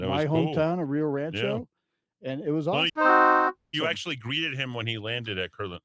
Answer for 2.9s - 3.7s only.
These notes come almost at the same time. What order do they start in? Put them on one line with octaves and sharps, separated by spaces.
D#4 C5 C4 F#4